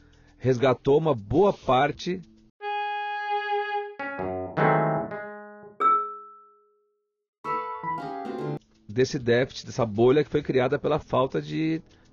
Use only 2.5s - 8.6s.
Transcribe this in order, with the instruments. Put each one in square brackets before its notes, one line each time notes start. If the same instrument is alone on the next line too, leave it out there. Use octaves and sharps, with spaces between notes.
[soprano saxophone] G#4
[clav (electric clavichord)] C#4
F#2
D#3 E3 F#3 G#3 A3 C4
G#3
[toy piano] G#4 E6
[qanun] A4 B4 F5 [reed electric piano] B5 C#6 E6
[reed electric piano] E3 B5
[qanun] C#4 G4 G#4 [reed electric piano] F5
[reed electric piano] A3 B3 F#4 [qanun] C4 F4 C5
[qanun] D3 F4